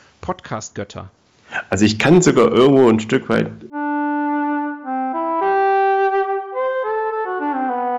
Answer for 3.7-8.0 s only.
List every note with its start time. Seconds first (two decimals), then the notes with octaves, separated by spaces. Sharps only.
3.71 D4
4.85 C4
5.14 E4
5.41 G4
6.55 C5
6.84 A4
7.11 A4
7.26 F#4
7.40 D4
7.55 C4
7.69 B3